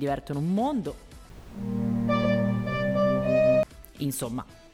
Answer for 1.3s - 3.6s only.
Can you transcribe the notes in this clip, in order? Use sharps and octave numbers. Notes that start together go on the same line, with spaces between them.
A#2 G3
D5
C3 G3 D5
D5
D#5